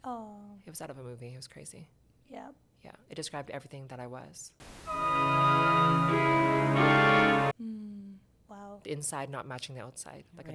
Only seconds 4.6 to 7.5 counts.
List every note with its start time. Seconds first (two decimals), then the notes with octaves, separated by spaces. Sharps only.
4.88 C#3 E3 D#5 B5 D#6 F6
6.08 C#3 G#3 D#4 E4 G#4
6.76 F4 G4 A4 D5 C#6